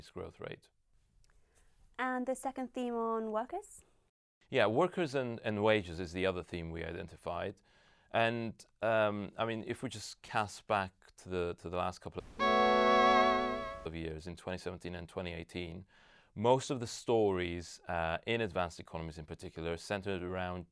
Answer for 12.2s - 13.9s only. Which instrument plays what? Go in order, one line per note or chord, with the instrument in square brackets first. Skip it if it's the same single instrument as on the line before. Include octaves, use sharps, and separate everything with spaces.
[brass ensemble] A3 B3 F#4 [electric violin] C#5 E5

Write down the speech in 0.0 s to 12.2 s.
its growth rate. And the second theme on workers? Yeah, workers and, and wages is the other theme we identified. And um, I mean, if we just cast back to the, to the last couple